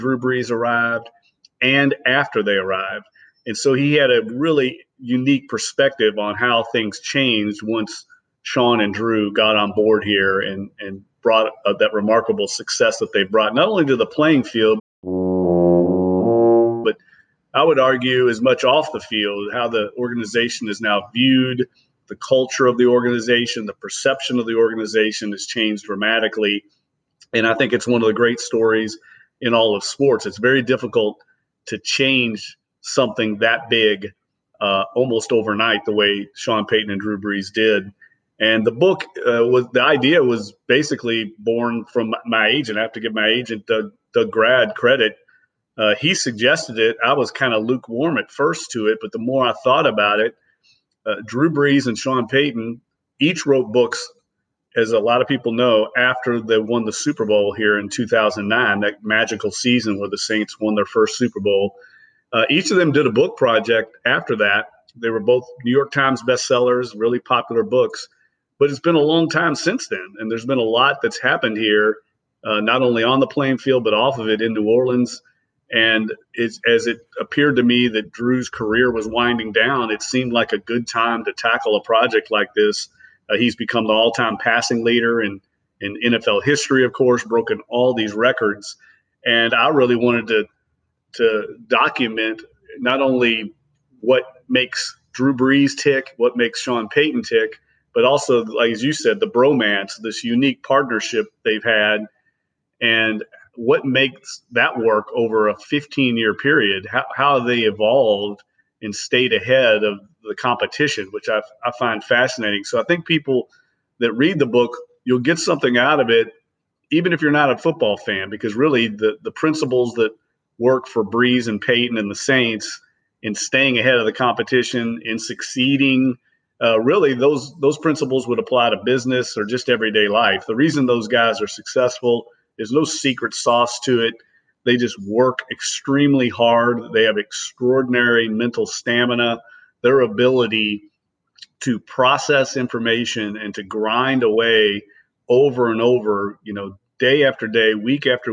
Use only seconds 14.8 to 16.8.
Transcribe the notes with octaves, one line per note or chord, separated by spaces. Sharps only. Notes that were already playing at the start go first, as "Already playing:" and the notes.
F#2
F2
F#2
A#2